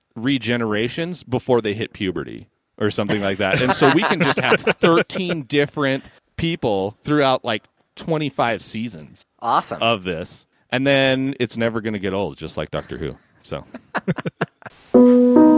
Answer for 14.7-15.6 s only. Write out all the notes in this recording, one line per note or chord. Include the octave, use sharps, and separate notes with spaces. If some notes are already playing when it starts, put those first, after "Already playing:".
B3
D#4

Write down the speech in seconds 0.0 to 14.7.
regenerations before they hit puberty or something like that, and so we can just have 13 different people throughout like 25 seasons Awesome. of this, and then it's never gonna get old, just like Doctor Who. So.